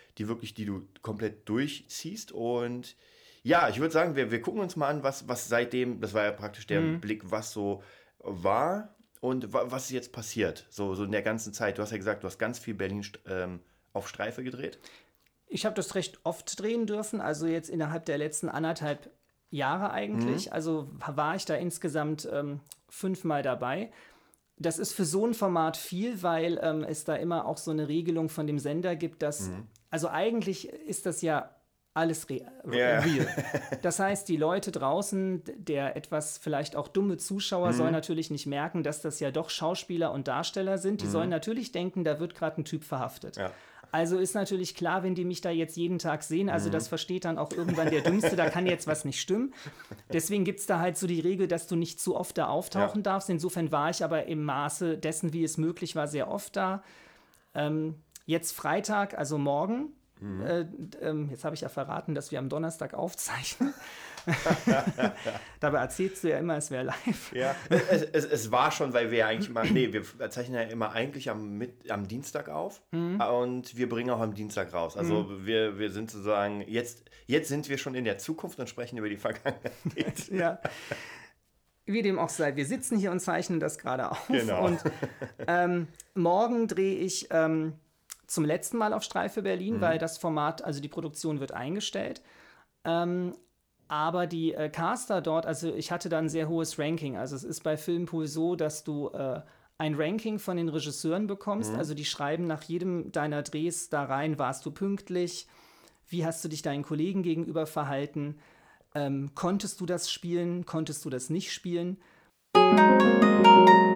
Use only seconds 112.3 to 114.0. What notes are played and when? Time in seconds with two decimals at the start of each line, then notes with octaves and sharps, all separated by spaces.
112.55 F#3 G#4
112.72 G#3
112.77 D#4
112.88 C4
113.00 A#3 C#5
113.22 G#3 D#5
113.38 F#3
113.44 A#4
113.56 F#3
113.67 A#5
113.73 F#3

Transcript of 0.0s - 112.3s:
die wirklich, die du komplett durchziehst. Und ja, ich würde sagen, wir, wir gucken uns mal an, was, was seitdem, das war ja praktisch der mhm. Blick, was so war und was ist jetzt passiert, so, so in der ganzen Zeit. Du hast ja gesagt, du hast ganz viel Berlin ähm, auf Streife gedreht. Ich habe das recht oft drehen dürfen, also jetzt innerhalb der letzten anderthalb Jahre eigentlich. Mhm. Also war ich da insgesamt ähm, fünfmal dabei. Das ist für so ein Format viel, weil ähm, es da immer auch so eine Regelung von dem Sender gibt, dass, mhm. also eigentlich ist das ja alles re yeah. real. Das heißt, die Leute draußen, der etwas vielleicht auch dumme Zuschauer, mhm. soll natürlich nicht merken, dass das ja doch Schauspieler und Darsteller sind. Die mhm. sollen natürlich denken, da wird gerade ein Typ verhaftet. Ja. Also ist natürlich klar, wenn die mich da jetzt jeden Tag sehen, also mhm. das versteht dann auch irgendwann der Dümmste, da kann jetzt was nicht stimmen. Deswegen gibt es da halt so die Regel, dass du nicht zu oft da auftauchen ja. darfst. Insofern war ich aber im Maße dessen, wie es möglich war, sehr oft da. Ähm, jetzt Freitag, also morgen, Mhm. Äh, ähm, jetzt habe ich ja verraten, dass wir am Donnerstag aufzeichnen. Dabei erzählst du ja immer, es wäre live. Ja, es, es, es, war schon, weil wir eigentlich mal, nee, wir zeichnen ja immer eigentlich am, mit, am Dienstag auf mhm. und wir bringen auch am Dienstag raus. Also mhm. wir, wir sind sozusagen, jetzt, jetzt sind wir schon in der Zukunft und sprechen über die Vergangenheit. ja. Wie dem auch sei, wir sitzen hier und zeichnen das gerade auf. Genau. Und ähm, morgen drehe ich ähm, zum letzten Mal auf Streife Berlin, mhm. weil das Format, also die Produktion wird eingestellt. Ähm, aber die äh, Caster dort, also ich hatte da ein sehr hohes Ranking. Also es ist bei Filmpool so, dass du äh, ein Ranking von den Regisseuren bekommst. Mhm. Also die schreiben nach jedem deiner Drehs da rein, warst du pünktlich, wie hast du dich deinen Kollegen gegenüber verhalten, ähm, konntest du das spielen, konntest du das nicht spielen.